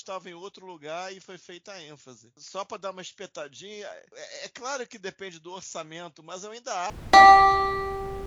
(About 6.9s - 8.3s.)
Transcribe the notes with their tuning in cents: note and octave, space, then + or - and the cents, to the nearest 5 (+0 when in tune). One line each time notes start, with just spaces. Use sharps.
G4 -5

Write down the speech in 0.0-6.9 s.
estavam em outro lugar e foi feita a ênfase. Só para dar uma espetadinha, é, é, claro que depende do orçamento, mas eu ainda